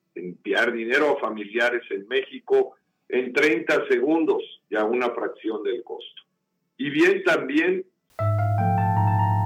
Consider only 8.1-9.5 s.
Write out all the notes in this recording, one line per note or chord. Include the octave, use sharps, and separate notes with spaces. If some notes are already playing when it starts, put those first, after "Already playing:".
G#2 E5
F5
F3 A3 G5
A5
G#2 A#5
A5
A#5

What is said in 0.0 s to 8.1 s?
enviar dinero a familiares en México en 30 segundos y a una fracción del costo. Y bien, también